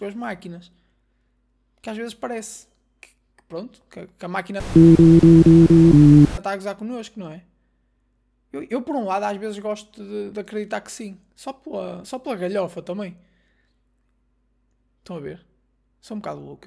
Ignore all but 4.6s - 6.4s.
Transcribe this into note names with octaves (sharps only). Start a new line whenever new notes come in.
E3
E3
E3
E3
E3
D3